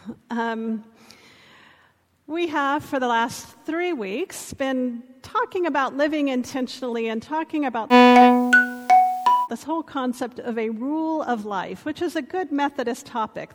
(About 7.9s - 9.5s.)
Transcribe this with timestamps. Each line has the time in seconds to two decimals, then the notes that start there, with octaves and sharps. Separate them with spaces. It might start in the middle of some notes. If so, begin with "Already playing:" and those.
Already playing: B3
8.16 F#5
8.53 F#6
8.90 F#5
9.26 B5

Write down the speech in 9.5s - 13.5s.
this whole concept of a rule of life, which is a good Methodist topic.